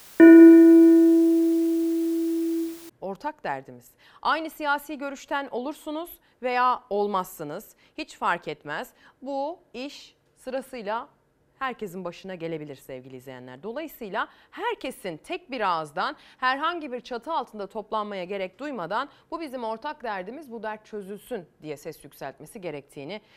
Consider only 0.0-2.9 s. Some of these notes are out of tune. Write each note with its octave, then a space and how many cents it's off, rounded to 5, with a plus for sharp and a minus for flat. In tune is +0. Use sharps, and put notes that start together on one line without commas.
E4 +5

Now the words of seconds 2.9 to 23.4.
Ortak derdimiz. Aynı siyasi görüşten olursunuz veya olmazsınız. Hiç fark etmez. Bu iş sırasıyla herkesin başına gelebilir sevgili izleyenler. Dolayısıyla herkesin tek bir ağızdan herhangi bir çatı altında toplanmaya gerek duymadan bu bizim ortak derdimiz bu dert çözülsün diye ses yükseltmesi gerektiğini